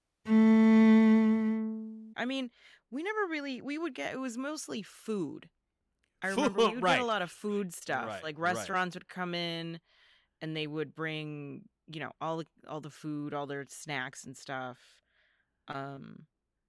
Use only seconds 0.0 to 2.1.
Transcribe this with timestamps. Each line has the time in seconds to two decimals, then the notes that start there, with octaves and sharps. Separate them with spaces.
0.27 A3